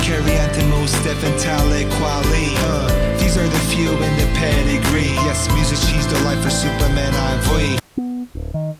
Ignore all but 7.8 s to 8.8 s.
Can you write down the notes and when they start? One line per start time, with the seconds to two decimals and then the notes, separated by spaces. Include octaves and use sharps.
7.97 B3
8.35 D1
8.54 D#3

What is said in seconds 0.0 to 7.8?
Carry on to Kweli. Uh, these are the few in the pedigree. Yes, music she's the life for Superman Ivy.